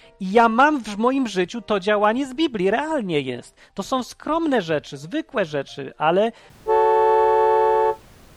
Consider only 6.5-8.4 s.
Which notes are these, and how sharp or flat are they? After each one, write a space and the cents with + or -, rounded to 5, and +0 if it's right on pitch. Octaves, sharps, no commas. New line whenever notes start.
F#4 +0 A4 +0 C#5 +15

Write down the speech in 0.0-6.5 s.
i ja mam w moim życiu to działanie z Biblii, realnie jest. To są skromne rzeczy, zwykłe rzeczy, ale